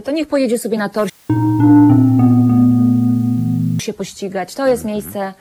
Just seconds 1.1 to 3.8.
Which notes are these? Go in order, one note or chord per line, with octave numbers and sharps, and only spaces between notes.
A#2 D#4
A#2 D4
A#2 C4
A#2 B3
A3 B3
A3
A3
E3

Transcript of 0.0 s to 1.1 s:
to niech pojedzie sobie na tor